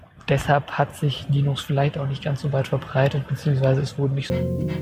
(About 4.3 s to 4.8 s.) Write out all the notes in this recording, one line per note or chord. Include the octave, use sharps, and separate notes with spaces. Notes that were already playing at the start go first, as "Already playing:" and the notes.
Already playing: F2 C3 F#3 A#3 C5
D#3 F#3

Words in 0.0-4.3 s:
deshalb hat sich Linux vielleicht auch nicht ganz so weit verbreitet, beziehungsweise es wurden nicht